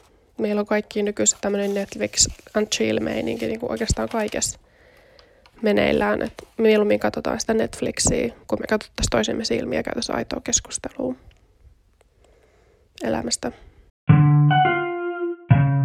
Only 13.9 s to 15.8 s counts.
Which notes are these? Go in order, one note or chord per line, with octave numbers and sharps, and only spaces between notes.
D3
F#5
F4
C#3